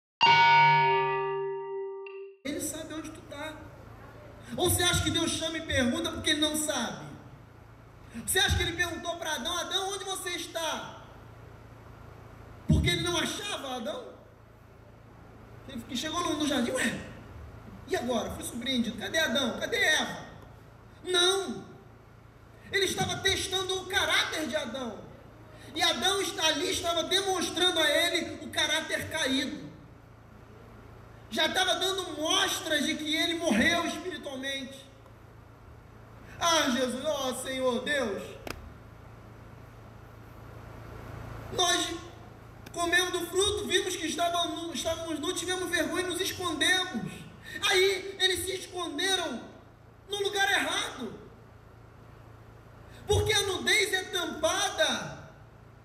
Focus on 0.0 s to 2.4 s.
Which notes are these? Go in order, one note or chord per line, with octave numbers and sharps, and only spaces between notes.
G4 A#5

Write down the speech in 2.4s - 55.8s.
Ele sabe onde tu está. Ou você acha que Deus chama e pergunta porque Ele não sabe? Você acha que Ele perguntou para Adão: Adão, onde você está? Porque Ele não achava Adão? Ele chegou no, jardim, ué, e agora? Fui surpreendido. Cadê Adão? Cadê Eva? Não. Ele estava testando o caráter de Adão. E Adão ali, estava demonstrando a ele o caráter caído. Já estava dando mostras de que ele morreu espiritualmente. Ah, Jesus, ó oh, Senhor Deus. Nós comemos do fruto, vimos que estávamos, estávamos nus, tivemos vergonha e nos escondemos. Aí eles se esconderam no lugar errado. Porque a nudez é tampada